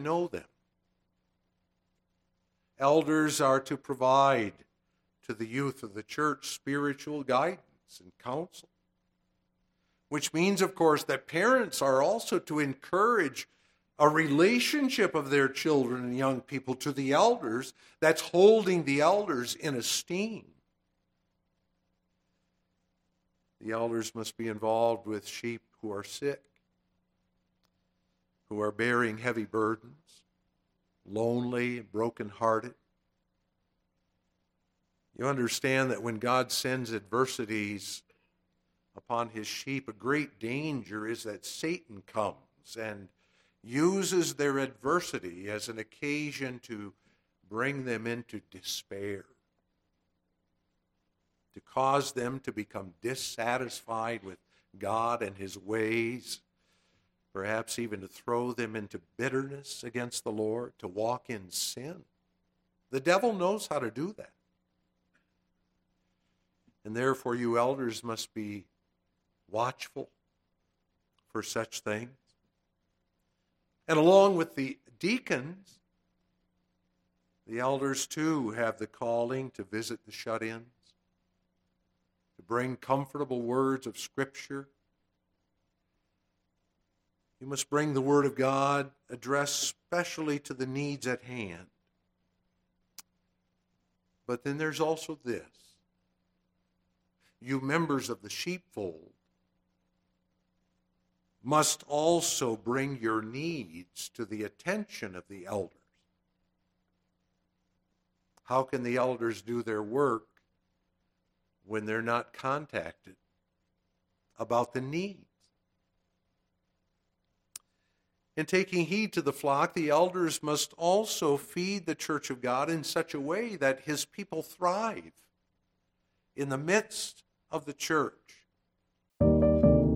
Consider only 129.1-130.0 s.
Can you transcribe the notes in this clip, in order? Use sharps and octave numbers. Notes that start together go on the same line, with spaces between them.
D#2 D#3 G3 A#3 D5
D5
D2 C3 D#3 A#3 D5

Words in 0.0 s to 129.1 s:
know them. Elders are to provide to the youth of the church spiritual guidance and counsel, which means, of course, that parents are also to encourage a relationship of their children and young people to the elders that's holding the elders in esteem. The elders must be involved with sheep who are sick, who are bearing heavy burdens, lonely, broken-hearted. You understand that when God sends adversities upon his sheep, a great danger is that Satan comes and uses their adversity as an occasion to bring them into despair to cause them to become dissatisfied with God and His ways, perhaps even to throw them into bitterness against the Lord, to walk in sin. The devil knows how to do that. And therefore, you elders must be watchful for such things. And along with the deacons, the elders too have the calling to visit the shut ins, to bring comfortable words of Scripture. You must bring the Word of God addressed specially to the needs at hand. But then there's also this you members of the sheepfold must also bring your needs to the attention of the elders. How can the elders do their work when they're not contacted about the needs? In taking heed to the flock, the elders must also feed the church of God in such a way that his people thrive in the midst of the church,